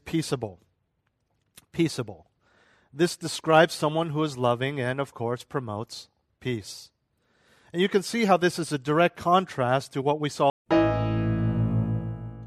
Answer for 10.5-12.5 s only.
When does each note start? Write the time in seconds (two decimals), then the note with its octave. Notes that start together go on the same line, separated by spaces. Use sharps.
10.71 A1 A#2 E3 D#5